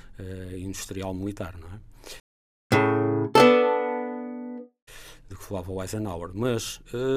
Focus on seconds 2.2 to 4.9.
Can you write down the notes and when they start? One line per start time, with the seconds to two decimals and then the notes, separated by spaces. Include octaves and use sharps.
2.72 A2 C#3
3.35 B3 D4 A4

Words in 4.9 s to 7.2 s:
De que falava o Eisenhower. Mas...